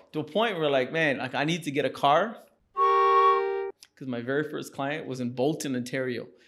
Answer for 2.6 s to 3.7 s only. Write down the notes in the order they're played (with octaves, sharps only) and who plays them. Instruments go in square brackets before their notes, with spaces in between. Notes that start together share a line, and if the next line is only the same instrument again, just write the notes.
[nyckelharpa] G4 A#4 [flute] C#6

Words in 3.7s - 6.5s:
because my very first client was in Bolton, Ontario,